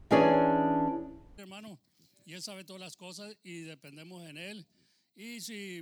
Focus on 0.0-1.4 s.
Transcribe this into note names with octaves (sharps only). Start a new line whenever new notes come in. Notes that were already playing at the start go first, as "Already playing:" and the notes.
E3 C#4 D4 G#4 C#5 D5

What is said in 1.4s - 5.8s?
hermano. Él sabe todas las cosas y dependemos en Él. Y si